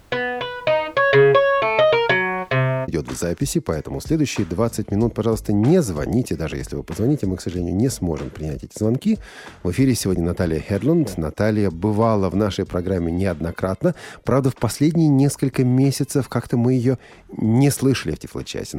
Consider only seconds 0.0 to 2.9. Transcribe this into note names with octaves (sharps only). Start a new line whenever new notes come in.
B3
B4
D#4
C#5
C#3
C#5
A3
D#5
A#4
F#3
C3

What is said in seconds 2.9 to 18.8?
идет в записи, поэтому следующие 20 минут, пожалуйста, не звоните. Даже если вы позвоните, мы, к сожалению, не сможем принять эти звонки. В эфире сегодня Наталья Хедлунд. Наталья бывала в нашей программе неоднократно. Правда, в последние несколько месяцев как-то мы ее не слышали в Тифло-часе.